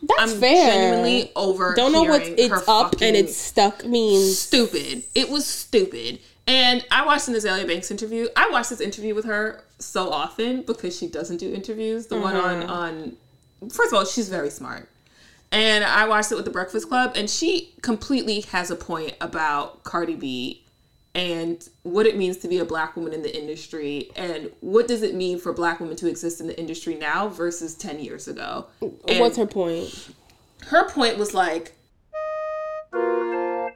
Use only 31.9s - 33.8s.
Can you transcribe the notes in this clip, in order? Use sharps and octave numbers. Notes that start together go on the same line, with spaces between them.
D#5
A#3 F4 F#4 A#4 B4
C5 F5 A5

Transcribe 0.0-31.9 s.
That's I'm fair. genuinely over. Don't know what it's up and it's stuck means. stupid. It was stupid. And I watched an Azealia Banks interview. I watch this interview with her so often because she doesn't do interviews. The one Mm-hmm. on on first of all, she's very smart. And I watched it with the Breakfast Club, and she completely has a point about Cardi B and what it means to be a black woman in the industry and what does it mean for black women to exist in the industry now versus 10 years ago. And What's her point? her point was like